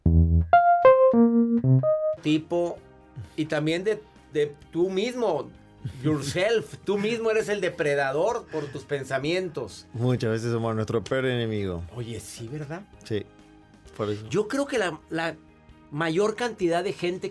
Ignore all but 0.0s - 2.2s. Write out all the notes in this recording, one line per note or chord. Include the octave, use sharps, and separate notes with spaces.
E2
F5
C5
A#3
C3
D#5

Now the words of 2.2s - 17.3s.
tipo y también de, de tú mismo, yourself, tú mismo eres el depredador por tus pensamientos. Muchas veces somos nuestro peor enemigo. Oye, sí, ¿verdad? Sí. Por eso. Yo creo que la, la mayor cantidad de gente